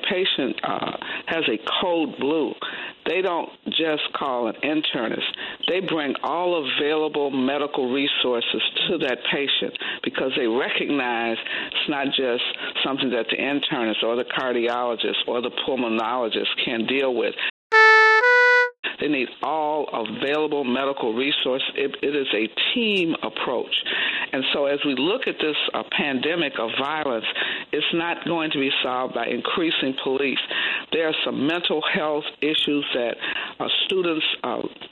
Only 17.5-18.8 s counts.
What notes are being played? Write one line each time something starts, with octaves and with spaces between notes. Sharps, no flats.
A4
B4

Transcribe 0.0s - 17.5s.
patient uh, has a code blue, they don't just call an internist. They bring all available medical resources to that patient because they recognize it's not just something that the internist or the cardiologist or the pulmonologist can deal with.